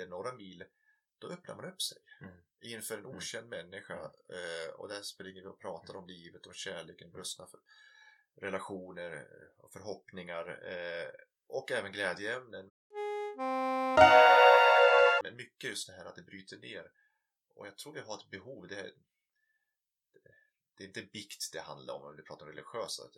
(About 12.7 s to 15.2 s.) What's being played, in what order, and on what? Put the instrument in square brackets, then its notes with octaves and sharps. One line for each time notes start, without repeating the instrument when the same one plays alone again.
[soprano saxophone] G#4
C4
[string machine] B4 C#5 A5 [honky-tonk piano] D#5 F#5 [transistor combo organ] F5 [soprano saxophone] A#5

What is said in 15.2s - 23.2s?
Men mycket just det här att det bryter ner. Och jag tror vi har ett behov. Det är, det är inte bikt det handlar om om vi pratar om religiösa